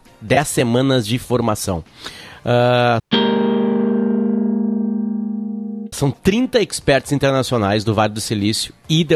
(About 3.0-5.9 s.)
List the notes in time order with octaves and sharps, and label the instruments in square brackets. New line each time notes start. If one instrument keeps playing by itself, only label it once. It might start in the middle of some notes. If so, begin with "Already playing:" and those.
[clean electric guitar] G#3 A#3 G4 A#4